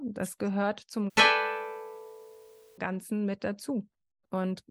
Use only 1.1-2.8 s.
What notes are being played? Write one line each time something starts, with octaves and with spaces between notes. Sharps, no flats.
A4 B4 D5 E5 G5 G#5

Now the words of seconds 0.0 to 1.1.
Das gehört zum